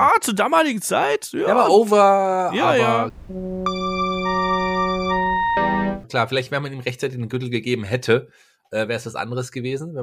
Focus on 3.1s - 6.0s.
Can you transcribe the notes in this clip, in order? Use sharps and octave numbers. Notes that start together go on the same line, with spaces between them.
F#3
D6
A#5
A#5
E2 G3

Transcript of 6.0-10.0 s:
klar, vielleicht, wenn man ihm rechtzeitig den Gürtel gegeben hätte, äh, wäre es was anderes gewesen.